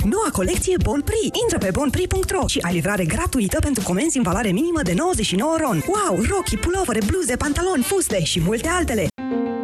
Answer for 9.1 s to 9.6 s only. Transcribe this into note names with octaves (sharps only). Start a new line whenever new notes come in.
C4
A#3
C4